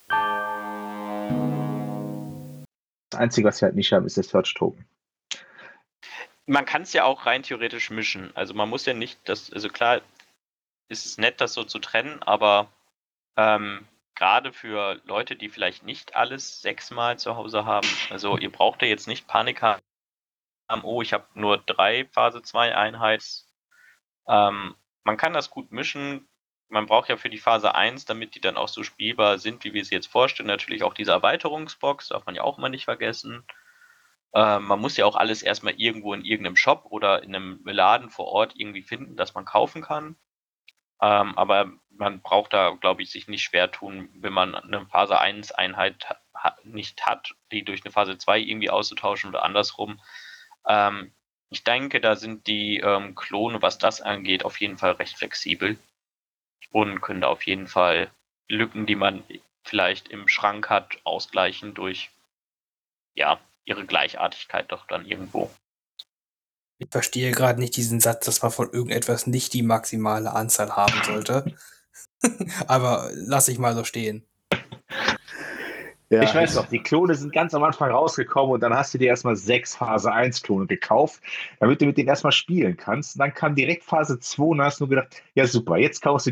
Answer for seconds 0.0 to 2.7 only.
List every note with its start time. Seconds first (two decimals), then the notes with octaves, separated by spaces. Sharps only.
0.10 G#2 A5 D6 G6
1.30 D3 B3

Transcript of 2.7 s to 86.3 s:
Das Einzige, was sie halt nicht haben, ist der Search Token. Man kann es ja auch rein theoretisch mischen. Also man muss ja nicht das, also klar ist es nett, das so zu trennen, aber ähm, gerade für Leute, die vielleicht nicht alles sechsmal zu Hause haben, also ihr braucht ja jetzt nicht Panik haben, oh, ich habe nur drei Phase 2 Einheits. Ähm, man kann das gut mischen. Man braucht ja für die Phase 1, damit die dann auch so spielbar sind, wie wir sie jetzt vorstellen, natürlich auch diese Erweiterungsbox, darf man ja auch mal nicht vergessen. Ähm, man muss ja auch alles erstmal irgendwo in irgendeinem Shop oder in einem Laden vor Ort irgendwie finden, dass man kaufen kann. Ähm, aber man braucht da, glaube ich, sich nicht schwer tun, wenn man eine Phase 1 Einheit nicht hat, die durch eine Phase 2 irgendwie auszutauschen oder andersrum. Ähm, ich denke, da sind die ähm, Klone, was das angeht, auf jeden Fall recht flexibel und können da auf jeden Fall Lücken, die man vielleicht im Schrank hat, ausgleichen durch ja, ihre Gleichartigkeit doch dann irgendwo. Ich verstehe gerade nicht diesen Satz, dass man von irgendetwas nicht die maximale Anzahl haben sollte. Aber lass ich mal so stehen. Ja, ich weiß noch, die Klone sind ganz am Anfang rausgekommen und dann hast du dir erstmal sechs Phase 1 Klone gekauft, damit du mit denen erstmal spielen kannst. Und dann kam direkt Phase 2 und hast nur gedacht, ja super, jetzt kaufst du